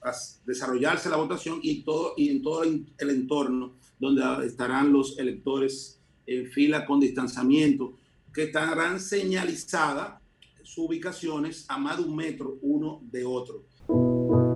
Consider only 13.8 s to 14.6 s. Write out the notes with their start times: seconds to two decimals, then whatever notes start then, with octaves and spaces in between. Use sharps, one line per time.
13.89 B2 B3 E4
14.29 B2 B3 E4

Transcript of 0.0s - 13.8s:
desarrollarse la votación y, todo, y en todo el entorno donde estarán los electores en fila con distanciamiento, que estarán señalizadas sus ubicaciones a más de un metro uno de otro.